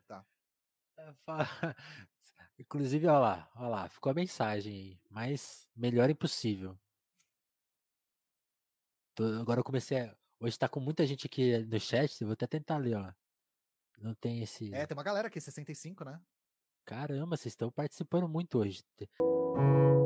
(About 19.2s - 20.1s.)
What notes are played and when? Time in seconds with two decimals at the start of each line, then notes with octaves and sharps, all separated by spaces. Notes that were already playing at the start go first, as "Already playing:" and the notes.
Already playing: F#2 E3 B3
19.55 F#2 C#3 E3 B3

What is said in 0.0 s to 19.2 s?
tá? É, Inclusive, olha lá, olha lá, ficou a mensagem aí, mas melhor impossível. Tô, agora eu comecei a, Hoje tá com muita gente aqui no chat, vou até tentar ler, ó. Não tem esse. É, tem uma galera aqui, 65, né? Caramba, vocês estão participando muito hoje.